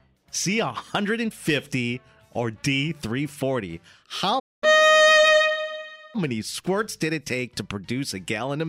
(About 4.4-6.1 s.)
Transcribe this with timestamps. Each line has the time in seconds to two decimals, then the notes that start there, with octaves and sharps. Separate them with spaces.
4.65 D#5